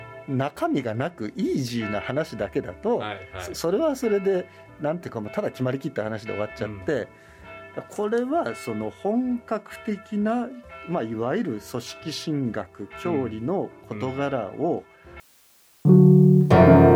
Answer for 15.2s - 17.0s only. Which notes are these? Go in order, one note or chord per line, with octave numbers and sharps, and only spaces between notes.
D3 F#3 F#4
F1 F#2
E3 C#4 A#4